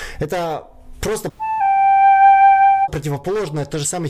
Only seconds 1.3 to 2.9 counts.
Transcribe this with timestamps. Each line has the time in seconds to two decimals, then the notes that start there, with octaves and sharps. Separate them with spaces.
1.40 A5
1.60 G5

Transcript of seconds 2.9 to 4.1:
противоположная та же самая